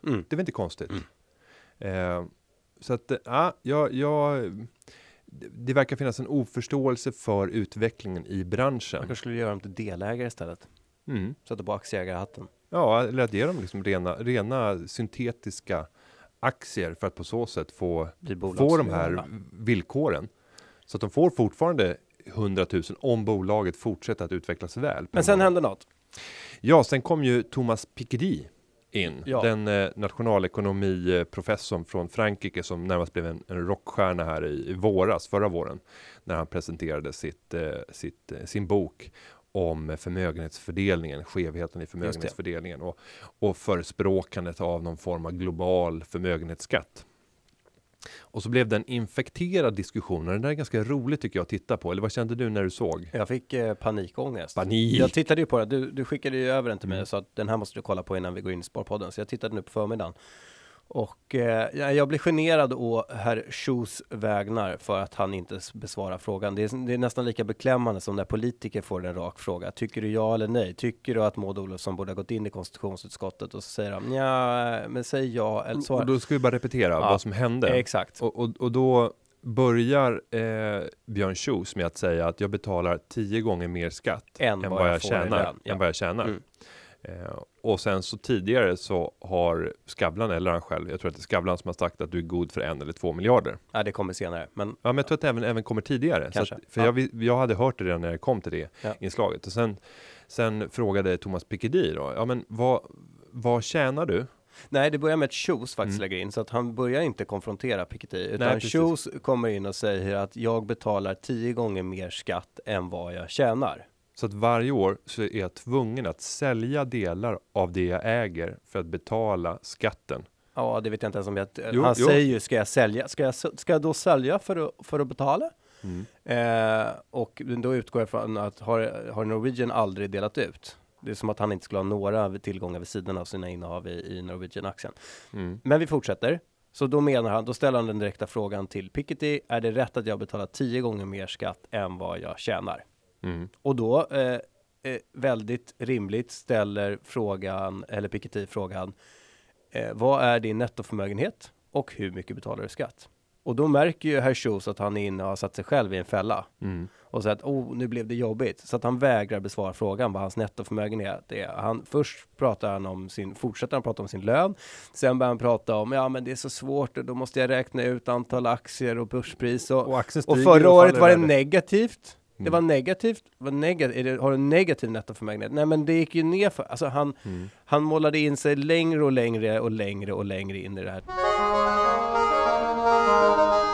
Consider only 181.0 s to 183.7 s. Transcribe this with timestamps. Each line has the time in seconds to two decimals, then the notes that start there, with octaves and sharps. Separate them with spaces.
181.08 F#4
181.18 C#5
181.23 G#4 D#5
181.38 G#3
181.53 G#4 C#5
181.66 G#4 F#5
181.75 D#5
181.84 A#3 C#5
182.00 G#4
182.14 G#4 A#4
182.30 D#4 C#5
182.45 A#3 A#4
182.60 A#3
182.76 A#3
182.85 A#4
182.91 G#4
183.06 G#3
183.21 D#4
183.37 D#4
183.51 G#4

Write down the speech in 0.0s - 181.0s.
Mm. Det är väl inte konstigt. Eh, så att, eh, ja, jag, jag, det- verkar finnas en oförståelse för utvecklingen i Man branschen. kanske skulle göra dem till delägare istället. Mm. Sätta på aktieägarhatten. Ja, eller att ge dem liksom rena, rena syntetiska aktier för att på så sätt få, få de här villkoren. Så att de får fortfarande 100 000 om bolaget fortsätter att utvecklas väl. Men sen hände något. Ja, sen kom ju Thomas Piketty in, Ja. den eh, nationalekonomiprofessorn från Frankrike som närmast blev en, en rockstjärna här i, i våras, förra våren, när han presenterade sitt, eh, sitt, eh, sin bok om förmögenhetsfördelningen, skevheten i förmögenhetsfördelningen och, och förespråkandet av någon form av global förmögenhetsskatt. Och så blev det en infekterad diskussion och det där är ganska roligt tycker jag att titta på. Eller vad kände du när du såg? Jag fick eh, panikångest. Panik! Jag tittade ju på det. Du, du skickade ju över den till mig Mm. och sa att den här måste du kolla på innan vi går in i Sparpodden. Så jag tittade nu på förmiddagen. Och eh, ja, jag blir generad å herr Schus vägnar för att han inte besvarar frågan. Det är, det är nästan lika beklämmande som när politiker får en rak fråga. Tycker du ja eller nej? Tycker du att Maud Olofsson borde ha gått in i konstitutionsutskottet? Och så säger han ja, men säg ja eller Och svara. då ska vi bara repetera Ja, vad som hände. Exakt. Och, och, och då börjar eh, Björn Kjos med att säga att jag betalar tio gånger mer skatt Än än vad jag jag tjänar. lön, ja. Än vad jag tjänar. Mm. Eh, och sen så tidigare så har Skavlan eller han själv, jag tror att det är Skavlan som har sagt att du är god för en eller två miljarder. Ja, det kommer senare. Men Ja, men jag tror att det även, även kommer tidigare. Kanske. att, för Ja. jag, jag hade hört det redan när det kom till det Ja. inslaget. Och sen, sen frågade Thomas Piketty då, ja men vad, vad tjänar du? Nej, det börjar med att Schus faktiskt Mm. lägger in, så att han börjar inte konfrontera Piketty, utan. Schus kommer in och säger att jag betalar tio gånger mer skatt än vad jag tjänar. Så att varje år så är jag tvungen att sälja delar av det jag äger för att betala skatten. Ja, det vet jag inte ens om jag... Jo, han jo. säger ju, ska jag sälja? Ska jag, ska jag då sälja för att, för att betala? Eh, och då utgår jag från att har, har Norwegian aldrig delat ut? Det är som att han inte skulle ha några tillgångar vid sidan av sina innehav i, i Norwegian-aktien. Mm. Men vi fortsätter. Så då menar han, då ställer han den direkta frågan till Piketty. Är det rätt att jag betalar tio gånger mer skatt än vad jag tjänar? Mm. Och då eh, eh, väldigt rimligt ställer frågan, eller Piketty frågan, eh, vad är din nettoförmögenhet och hur mycket betalar du skatt? Och då märker ju herr Schultz att han är inne och har satt sig själv i en fälla Mm. och säger att oh, nu blev det jobbigt. Så att han vägrar besvara frågan vad hans nettoförmögenhet är. Han, först pratar han om sin, fortsätter han prata om sin lön. Sen börjar han prata om, ja men det är så svårt och då måste jag räkna ut antal aktier och börspris. Och, Och och förra året var det negativt. Det var negativt. Var negativt. Har du en negativ nettoförmögenhet? Nej, men det gick ju ner för. Alltså han, Mm. han målade in sig längre och längre och längre och längre in i det här